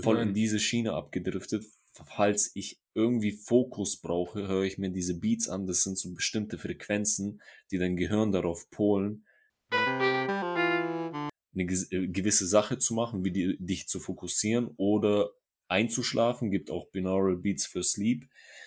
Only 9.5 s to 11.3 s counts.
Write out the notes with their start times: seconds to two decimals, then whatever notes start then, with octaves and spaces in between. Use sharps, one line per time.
9.72 A2 B4
9.86 C3
10.00 G4
10.28 G3
10.42 F3
10.56 E3 F4
11.13 D3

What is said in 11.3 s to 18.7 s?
eine äh, gewisse Sache zu machen, wie die, dich zu fokussieren oder einzuschlafen. Gibt auch Binaural Beats für Sleep.